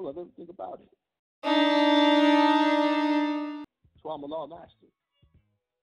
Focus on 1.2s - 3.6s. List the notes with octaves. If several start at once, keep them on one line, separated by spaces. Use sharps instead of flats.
D4 D#4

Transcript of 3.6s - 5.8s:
That's why I'm a law master